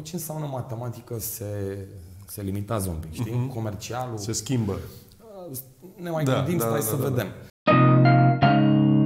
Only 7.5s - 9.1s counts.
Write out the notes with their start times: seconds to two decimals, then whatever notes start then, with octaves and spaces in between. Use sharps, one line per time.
7.68 C3 F3 A#3 D#4 D#5
8.05 F5
8.42 C#3 G#3 D#4 F5